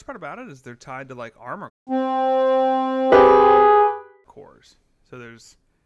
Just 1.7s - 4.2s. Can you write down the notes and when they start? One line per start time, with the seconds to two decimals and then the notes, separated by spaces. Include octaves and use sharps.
1.89 C4
3.12 G4 G#4 B4